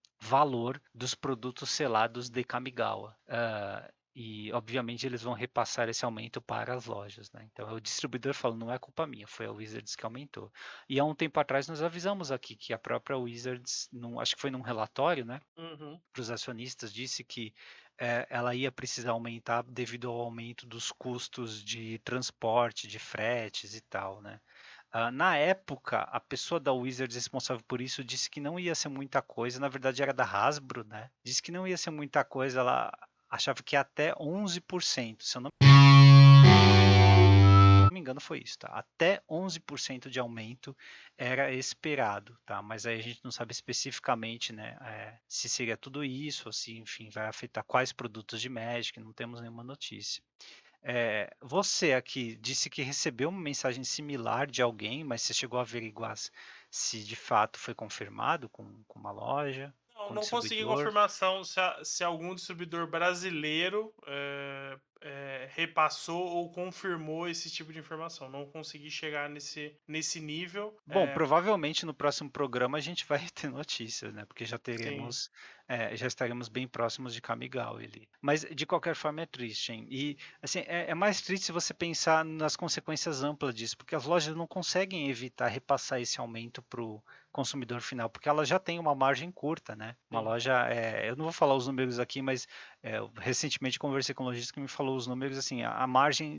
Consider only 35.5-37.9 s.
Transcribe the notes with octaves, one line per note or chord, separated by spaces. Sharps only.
C#3 C#6
G2 F#4
E6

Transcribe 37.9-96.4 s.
me engano foi isso, tá? Até 11% de aumento era esperado, tá? Mas aí a gente não sabe especificamente, né, é, se seria tudo isso, ou se, enfim, vai afetar quais produtos de Magic, não temos nenhuma notícia. É, você aqui disse que recebeu uma mensagem similar de alguém, mas você chegou a averiguar se de fato foi confirmado com, com uma loja? Não, não consegui confirmação se, se algum distribuidor brasileiro é, é, repassou ou confirmou esse tipo de informação. Não consegui chegar nesse, nesse nível. Bom, é... provavelmente no próximo programa a gente vai ter notícias, né? Porque já teremos, é, já estaremos bem próximos de Kamigawa ali. Mas de qualquer forma é triste, hein? E assim é, é mais triste se você pensar nas consequências amplas disso, porque as lojas não conseguem evitar repassar esse aumento para o consumidor final, porque ela já tem uma margem curta, né? Uma loja, é, eu não vou falar os números aqui, mas é, recentemente conversei com um lojista que me falou os números, assim, a, a, margem